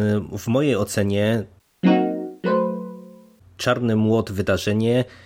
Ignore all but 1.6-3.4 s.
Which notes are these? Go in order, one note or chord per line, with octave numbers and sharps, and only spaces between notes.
F#3 A#3 C4 D#4 F#4
F#3 A3 B4 C5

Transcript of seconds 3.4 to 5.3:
Czarny Młot Wydarzenie